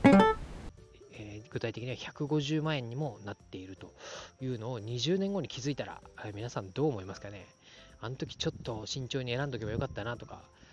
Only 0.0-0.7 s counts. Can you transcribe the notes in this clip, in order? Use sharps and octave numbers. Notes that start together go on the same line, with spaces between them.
C#4
G3
A4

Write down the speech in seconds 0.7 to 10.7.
えー、具体的には150万円にもなっていると いうのを20年後に気づいたら、皆さんどう思いますかねあの時ちょっと慎重に選んどけばよかったなとか、